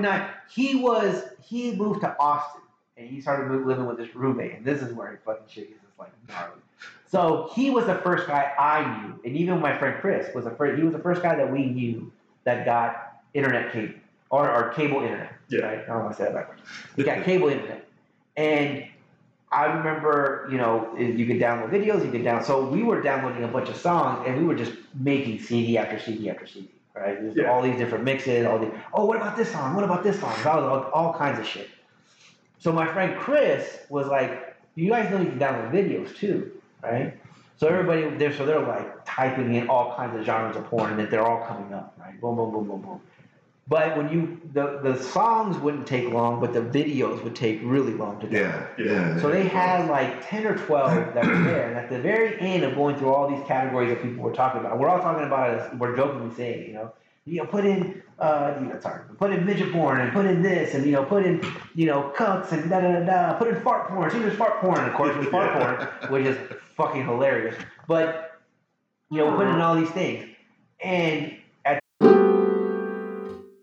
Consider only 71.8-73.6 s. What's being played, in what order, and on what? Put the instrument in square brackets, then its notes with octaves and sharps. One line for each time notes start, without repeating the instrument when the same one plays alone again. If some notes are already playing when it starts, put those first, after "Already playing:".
[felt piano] G3 A3 B3 C4 F#4 G4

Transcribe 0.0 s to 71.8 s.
not. He was. He moved to Austin, and he started living with his roommate. And this is where he fucking shit is just like gnarly. So he was the first guy I knew, and even my friend Chris was the first. He was the first guy that we knew that got internet cable or, or cable internet. Yeah. Right? I don't want to say that backwards. We got cable internet, and I remember, you know, you could download videos, you could download. So we were downloading a bunch of songs, and we were just making CD after CD after CD, right? There's Yeah. All these different mixes, all the. Oh, what about this song? What about this song? All, all, all kinds of shit. So my friend Chris was like, "You guys know you can download videos too, right?" So everybody there, so they're like typing in all kinds of genres of porn, and that they're all coming up, right? Boom, boom, boom, boom, boom. But when you the the songs wouldn't take long, but the videos would take really long to do. yeah, yeah. So they had like 10 or 12 that were there. And at the very end of going through all these categories that people were talking about, we're all talking about it, we're jokingly saying, you know, you know, put in, uh, you know, sorry, put in midget porn and put in this and, you know, put in, you know, cucks and da da da da, put in fart porn. See, there's fart porn, of course, there's fart porn, which is fucking hilarious. But, you know, put in all these things. And at